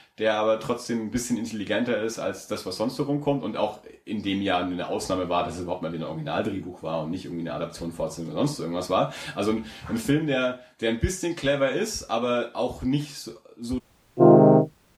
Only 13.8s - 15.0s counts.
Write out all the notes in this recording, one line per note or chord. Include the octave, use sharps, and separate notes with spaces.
C3 D#3 G#3 F4